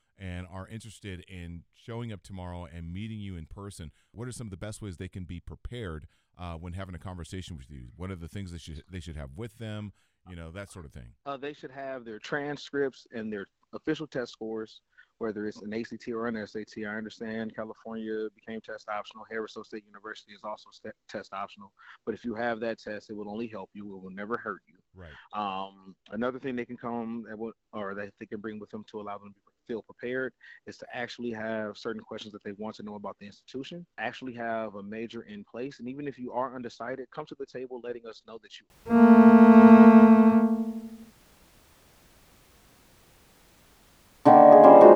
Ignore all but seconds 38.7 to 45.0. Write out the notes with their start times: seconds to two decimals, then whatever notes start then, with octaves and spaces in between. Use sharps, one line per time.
38.89 A3 A#3
44.25 D3 D#3 A#3 D#4
44.52 G#4
44.64 F3 G3 C#4 C5
44.81 F3 G#3 D#4 F#4